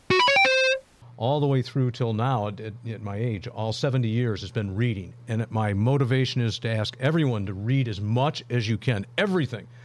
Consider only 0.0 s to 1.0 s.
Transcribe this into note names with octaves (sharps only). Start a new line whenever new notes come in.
F#4
B5
C#5
G5
C5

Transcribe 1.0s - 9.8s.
all the way through till now, at, at my age, all 70 years, has been reading. And my motivation is to ask everyone to read as much as you can, everything.